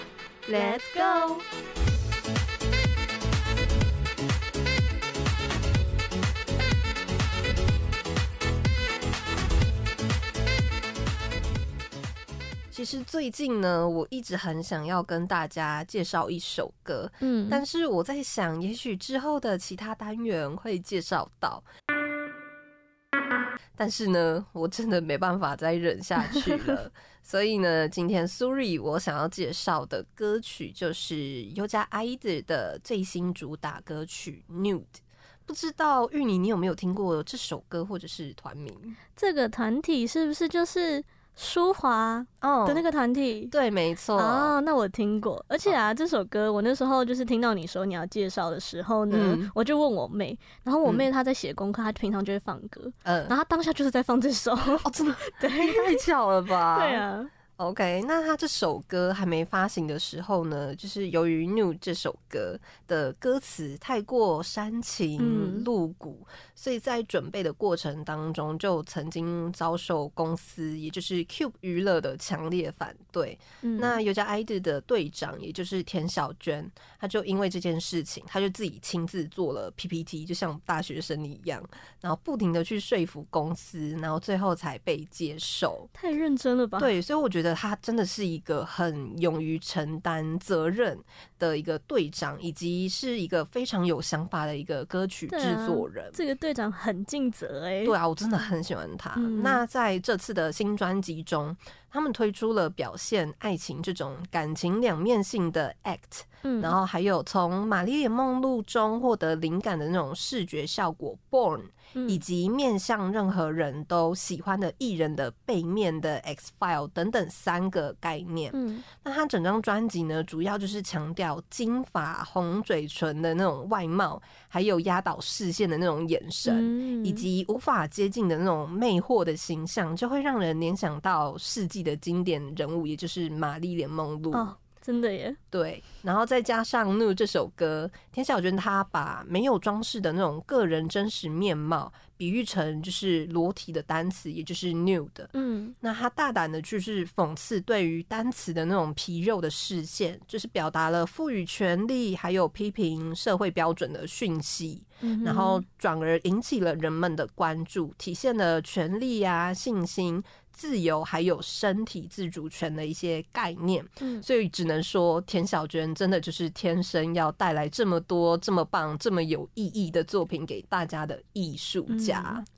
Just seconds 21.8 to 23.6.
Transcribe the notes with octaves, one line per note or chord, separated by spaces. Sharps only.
D4
C#4
B3